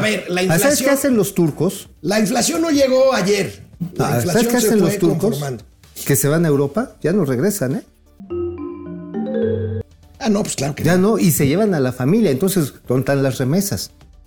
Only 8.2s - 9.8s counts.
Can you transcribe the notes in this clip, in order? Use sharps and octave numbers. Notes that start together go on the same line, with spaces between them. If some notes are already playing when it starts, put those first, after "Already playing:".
Already playing: G3
F2 F4
D4
F3
A3 G4
C5
A#4
G2 A4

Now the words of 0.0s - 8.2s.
a ver, la Ah, ¿Sabes qué hacen los turcos? La inflación no llegó ayer. La Ah, ¿Sabes qué hacen los turcos? Que se van a Europa, ya no regresan, ¿eh?